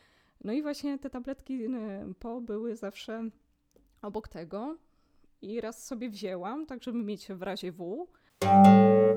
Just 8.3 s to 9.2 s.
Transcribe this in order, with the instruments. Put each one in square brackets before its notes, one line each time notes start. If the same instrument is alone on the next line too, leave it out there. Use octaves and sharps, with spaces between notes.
[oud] G2
A2